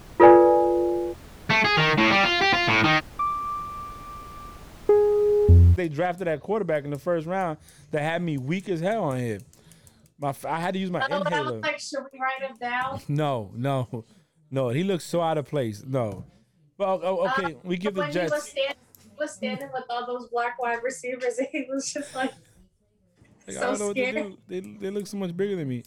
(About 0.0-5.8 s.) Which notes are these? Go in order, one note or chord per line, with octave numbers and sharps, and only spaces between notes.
F4 A4 B4 D5 G#5
A3
G#4
D#3
A2
G3
F4
G4
F4
A2
D#3
D6
G#4
F2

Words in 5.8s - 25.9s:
they drafted that quarterback in the first round that had me weak as hell on here. My, I had to use my Oh, but I inhaler. was like, should we write him down? No, no, no. He looks so out of place. No. Well, oh, okay, Uh, we give the when he was, Jets. stand, he was standing with all those black wide receivers, and he was just like, Like, I so don't know what to do. They, they look so much bigger than me.